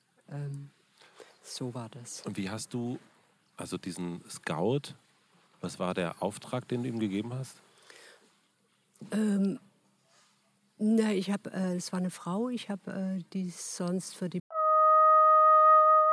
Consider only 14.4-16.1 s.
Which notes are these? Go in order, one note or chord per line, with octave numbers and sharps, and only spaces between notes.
D#5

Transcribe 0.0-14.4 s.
Ähm, so war das. Und wie hast du, also diesen Scout, was war der Auftrag, den du ihm gegeben hast? Ähm, na, ich habe, äh, es war eine Frau, ich habe, äh, die sonst für die